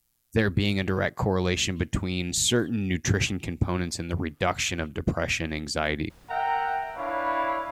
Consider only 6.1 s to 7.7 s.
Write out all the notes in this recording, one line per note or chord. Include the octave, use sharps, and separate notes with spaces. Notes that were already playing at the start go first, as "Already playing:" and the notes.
A#4 E5 F#5 G5 A#5
D4 E4 B4 C#5 F5